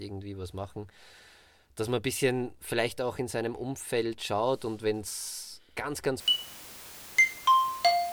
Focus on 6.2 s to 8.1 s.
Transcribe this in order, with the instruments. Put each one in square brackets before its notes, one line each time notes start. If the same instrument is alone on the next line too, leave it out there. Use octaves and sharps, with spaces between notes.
[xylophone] F#7
C7
C6
F5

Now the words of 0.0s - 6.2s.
irgendwie was machen, dass man ein bisschen vielleicht auch in seinem Umfeld schaut und wenn es ganz, ganz